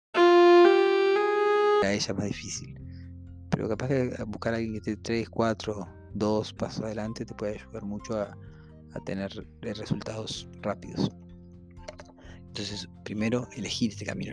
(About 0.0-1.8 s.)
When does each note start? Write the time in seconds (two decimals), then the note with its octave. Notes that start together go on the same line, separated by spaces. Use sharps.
0.14 F4
0.65 G4
1.15 G#4